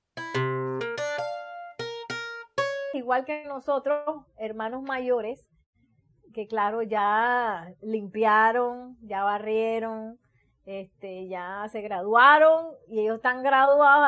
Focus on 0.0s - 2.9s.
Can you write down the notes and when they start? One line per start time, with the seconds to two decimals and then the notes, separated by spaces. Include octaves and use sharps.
0.17 E4
0.35 C3
0.81 A#3
0.98 D4
1.18 F5
1.79 A#4
2.10 A#4
2.58 C#5